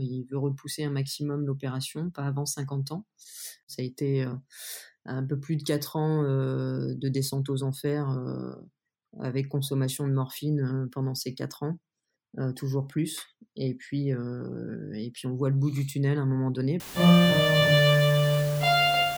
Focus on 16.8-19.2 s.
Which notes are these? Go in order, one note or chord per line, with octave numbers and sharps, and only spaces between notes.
F3 D5
D#3
D3
F5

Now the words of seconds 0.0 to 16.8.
Il veut repousser un maximum l'opération, pas avant 50 ans. Ça a été euh, un peu plus de 4 ans euh, de descente aux enfers euh, avec consommation de morphine pendant ces 4 ans. Euh, toujours plus. Et puis, euh, et puis on voit le bout du tunnel à un moment donné